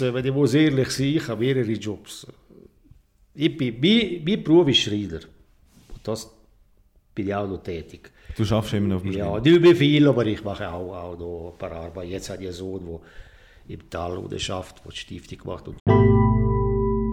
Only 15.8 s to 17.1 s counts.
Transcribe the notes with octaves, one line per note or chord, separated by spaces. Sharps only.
G#1 B2 A3 G4 B5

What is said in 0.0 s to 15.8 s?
Wenn ich muss ehrlich sein, ich habe mehrere Jobs. Ich bin, mein, mein Beruf ist Schreiner. Und das bin ich auch noch tätig. Du schaffst immer noch auf dem Ja, nicht mehr viel, aber ich mache auch, auch noch ein paar Arbeiten. Jetzt habe ich einen Sohn, der im Tal unten schafft, der die Stiftung macht und